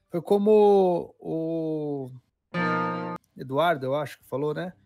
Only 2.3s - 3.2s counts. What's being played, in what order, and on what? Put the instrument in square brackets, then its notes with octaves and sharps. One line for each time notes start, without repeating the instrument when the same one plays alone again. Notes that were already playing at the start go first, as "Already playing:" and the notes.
[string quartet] B2 A#3 D#4 [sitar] F3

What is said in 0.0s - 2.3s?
Foi como o